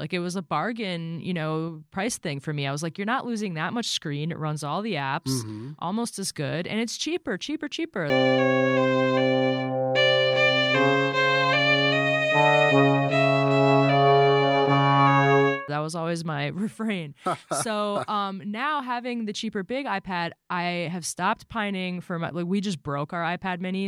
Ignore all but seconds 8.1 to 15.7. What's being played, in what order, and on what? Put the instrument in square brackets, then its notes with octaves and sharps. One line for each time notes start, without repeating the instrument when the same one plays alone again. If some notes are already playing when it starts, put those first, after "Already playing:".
Already playing: [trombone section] C3 [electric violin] D5
[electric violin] C#5
C5
D5
D5
D5
[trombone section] C#3 [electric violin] C5
[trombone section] C#3 [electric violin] C5
[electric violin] D5
D#5
[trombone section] D3
C#3
[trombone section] C#3 [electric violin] E5
[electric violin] E5
D5
[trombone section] C#3 [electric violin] D5
[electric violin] C#5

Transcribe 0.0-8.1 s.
Like it was a bargain, you know, price thing for me. I was like, you're not losing that much screen. It runs all the apps Mm-hmm. almost as good and it's cheaper, cheaper, cheaper.